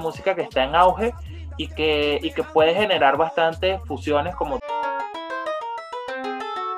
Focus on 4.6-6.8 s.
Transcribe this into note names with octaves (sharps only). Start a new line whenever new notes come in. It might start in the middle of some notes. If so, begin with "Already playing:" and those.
Already playing: D4
A#4
C#4
G#4
E4
C5
D#5
A#4
E5
B4
C4
G#4
A4
F#4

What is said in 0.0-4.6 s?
música que está en auge y que, y que puede generar bastantes fusiones, como